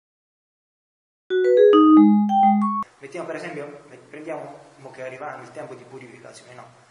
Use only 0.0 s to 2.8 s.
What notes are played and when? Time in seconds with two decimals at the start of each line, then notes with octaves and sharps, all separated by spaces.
1.30 F#4
1.44 B4
1.57 G#4
1.73 D#4
1.97 G#3
2.29 G5
2.43 G#3
2.62 C#6